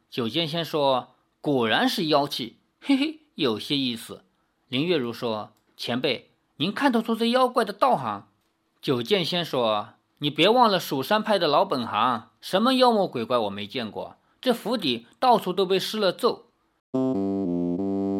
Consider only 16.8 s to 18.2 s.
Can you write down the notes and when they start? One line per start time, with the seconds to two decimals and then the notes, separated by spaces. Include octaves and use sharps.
16.94 C3
17.14 G2
17.45 F2
17.78 G2